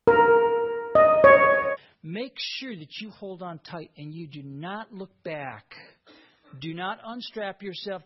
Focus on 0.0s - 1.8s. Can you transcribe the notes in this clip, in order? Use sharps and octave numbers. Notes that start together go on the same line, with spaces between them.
A#4
D#5
C#5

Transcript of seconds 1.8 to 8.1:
make sure that you hold on tight and you do not look back do not unstrap yourself.